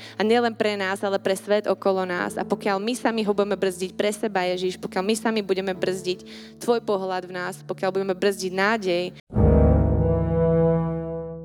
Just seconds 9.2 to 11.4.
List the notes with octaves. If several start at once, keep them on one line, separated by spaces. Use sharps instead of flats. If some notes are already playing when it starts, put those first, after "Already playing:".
G#1 D2 G#2 D#3 E3
E3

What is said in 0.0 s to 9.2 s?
A nielen pre nás, ale pre svet okolo nás. A pokiaľ my sami ho budeme brzdiť pre seba, Ježíš, pokiaľ my sami budeme brzdiť Tvoj pohľad v nás, pokiaľ budeme brzdiť nádej,